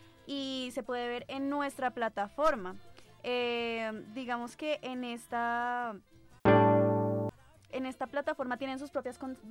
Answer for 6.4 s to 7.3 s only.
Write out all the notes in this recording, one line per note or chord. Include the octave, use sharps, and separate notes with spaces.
A2 G3 D4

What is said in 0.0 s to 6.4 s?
y se puede ver en nuestra plataforma. Eh, digamos que en esta